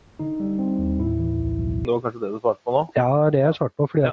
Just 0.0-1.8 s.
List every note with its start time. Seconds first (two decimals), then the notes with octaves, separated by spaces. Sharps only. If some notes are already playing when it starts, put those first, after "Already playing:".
0.20 D3 D#4
0.40 G3
0.59 C4
0.79 D#2
0.99 A2 E4
1.18 E3
1.39 B1
1.59 B1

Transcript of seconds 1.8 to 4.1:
Det var kanskje det du svarte på nå? Ja, det jeg svarte på. fordi ja.